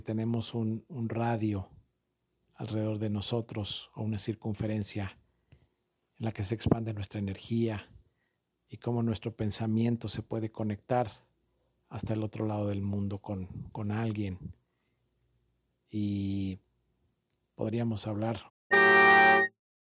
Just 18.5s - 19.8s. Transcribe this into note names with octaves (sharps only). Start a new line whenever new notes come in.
A2 F#3 G4 A#6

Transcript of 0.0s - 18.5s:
tenemos un, un radio alrededor de nosotros o una circunferencia en la que se expande nuestra energía y cómo nuestro pensamiento se puede conectar hasta el otro lado del mundo con, con alguien. Y podríamos hablar